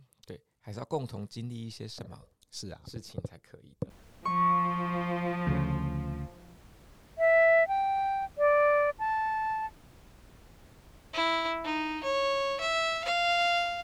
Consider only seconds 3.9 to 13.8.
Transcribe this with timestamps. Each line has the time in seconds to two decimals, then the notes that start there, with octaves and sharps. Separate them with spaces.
4.25 F3 C#6
5.47 D2 C#3
7.18 E5
7.68 G5
8.38 D5
8.99 A5
11.13 E4
11.64 D#4
12.03 C#5
12.60 E5
13.04 F5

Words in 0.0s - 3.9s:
对，还是要共同经历一些什么是啊事情才可以的。